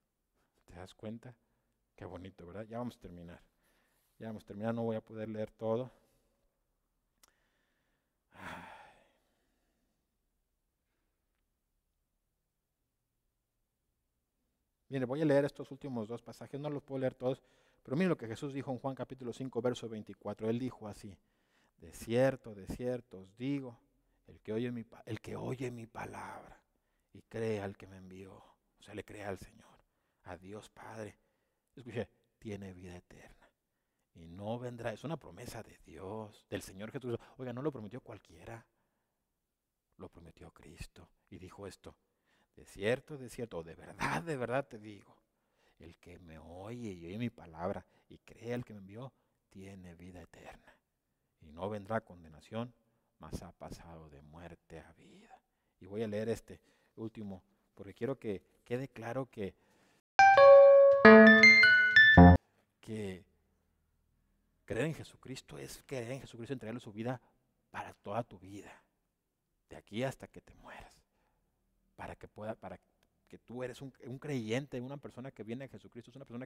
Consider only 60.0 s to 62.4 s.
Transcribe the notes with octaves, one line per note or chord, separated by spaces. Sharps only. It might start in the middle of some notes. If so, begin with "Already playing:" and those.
G5
C#5
A3
A6
C7
F#6
A6
F2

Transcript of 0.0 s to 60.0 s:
¿Te das cuenta? Qué bonito, ¿verdad? Ya vamos a terminar. Ya vamos a terminar, no voy a poder leer todo. Mire, voy a leer estos últimos dos pasajes, no los puedo leer todos, pero mire lo que Jesús dijo en Juan capítulo 5, verso 24. Él dijo así, de cierto, de cierto os digo, el que oye mi, el que oye mi palabra y cree al que me envió. O sea, le cree al Señor, a Dios Padre. Escuche, tiene vida eterna. Y no vendrá, es una promesa de Dios, del Señor Jesús. Oiga, no lo prometió cualquiera. Lo prometió Cristo. Y dijo esto, de cierto, de cierto, de verdad, de verdad te digo, el que me oye y oye mi palabra y cree al que me envió, tiene vida eterna. Y no vendrá condenación, mas ha pasado de muerte a vida. Y voy a leer este, último, porque quiero que quede claro que,